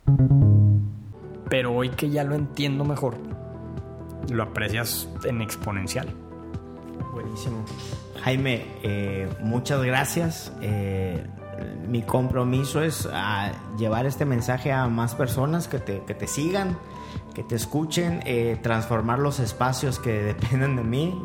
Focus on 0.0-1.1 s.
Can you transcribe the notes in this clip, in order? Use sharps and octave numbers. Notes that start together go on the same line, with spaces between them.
C#3
C3
C#3
G#2